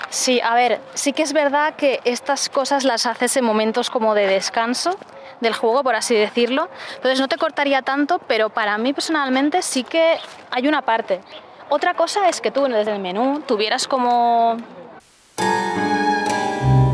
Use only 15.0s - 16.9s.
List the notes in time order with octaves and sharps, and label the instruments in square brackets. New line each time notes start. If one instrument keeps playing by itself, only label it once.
[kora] G3 B3 F4 [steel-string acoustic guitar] A4 A#5 [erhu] G#5
[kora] G2 G#3 F#5
[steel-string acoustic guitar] D#2 G3
[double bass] C2 B2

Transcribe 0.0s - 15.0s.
Sí, a ver, sí que es verdad que estas cosas las haces en momentos como de descanso del juego, por así decirlo. Entonces no te cortaría tanto, pero para mí personalmente sí que hay una parte. Otra cosa es que tú desde el menú tuvieras como